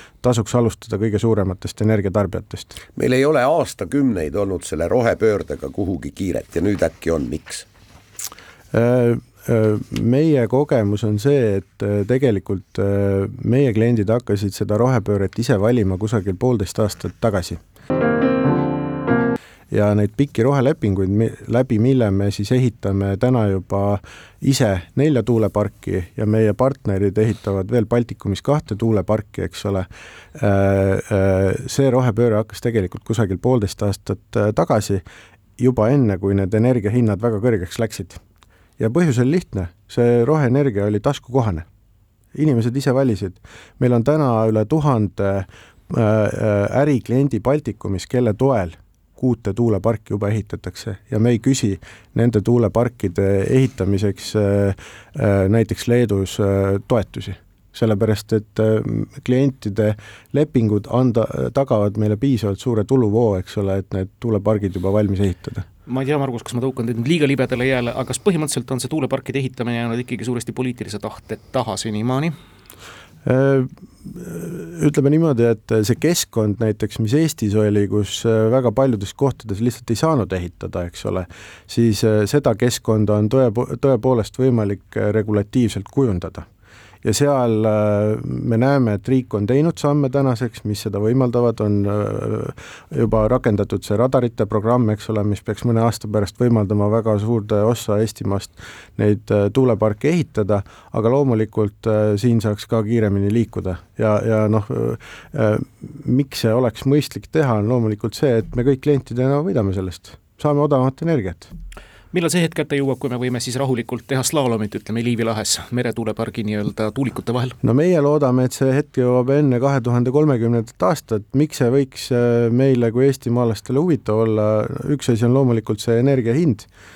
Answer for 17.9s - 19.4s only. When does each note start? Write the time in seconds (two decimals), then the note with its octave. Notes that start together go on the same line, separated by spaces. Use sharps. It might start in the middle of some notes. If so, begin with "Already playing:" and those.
Already playing: F2 C3 D#3 G3 C4
18.01 A#3
18.22 C4
18.44 D#2 D3 F3
19.07 C2 C3 F3 A#3